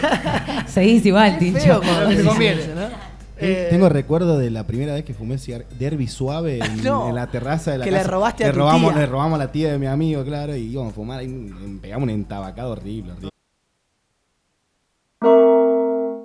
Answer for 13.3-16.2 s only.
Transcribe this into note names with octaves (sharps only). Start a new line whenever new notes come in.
A3 C4 A#4 E5 C#6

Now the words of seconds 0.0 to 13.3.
madre. Seguís igual, Tincho. feo, te conviene. dice, ¿no? Eh, Tengo recuerdo de la primera vez que fumé derby suave en, No, en la terraza de la que le robaste a le tu robamos, tía. Le robamos a la tía de mi amigo, claro, y íbamos a fumar ahí, un- pegamos un entabacado horrible, horrible.